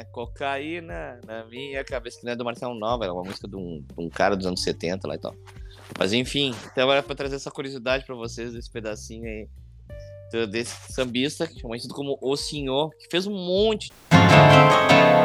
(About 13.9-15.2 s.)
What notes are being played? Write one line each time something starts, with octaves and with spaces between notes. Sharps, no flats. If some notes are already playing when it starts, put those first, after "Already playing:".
F2 G#2 F3 F#3 C#4 F4
G#2 D3 F3 A3 D#4 E4
C4 E5 F5 G5 C6
C#5 D#5 G#5
C#3 F3 A3 B3 D#4 F4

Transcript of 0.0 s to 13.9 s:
Cocaína na minha cabeça, que não é do Marcelo Nova, é uma música de um, de um cara dos anos 70 lá e tal. Mas enfim, então era pra trazer essa curiosidade pra vocês desse pedacinho aí desse sambista, que é conhecido como O Senhor, que fez um monte